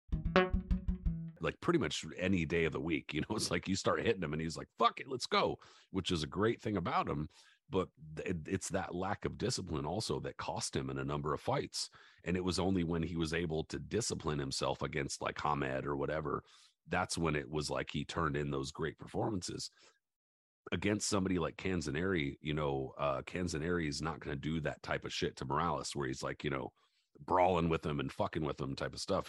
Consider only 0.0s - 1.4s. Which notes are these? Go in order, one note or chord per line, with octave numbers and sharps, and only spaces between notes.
D#3
E3
F#3
F#3
F#3
F#3
E3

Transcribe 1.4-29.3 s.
like pretty much any day of the week. You know, it's like you start hitting him and he's like, fuck it, let's go, which is a great thing about him. But it's that lack of discipline also that cost him in a number of fights. And it was only when he was able to discipline himself against like Hamed or whatever, that's when it was like he turned in those great performances. Against somebody like Canzoneri, you know, uh Canzoneri is not going to do that type of shit to Morales where he's like, you know, brawling with him and fucking with him type of stuff.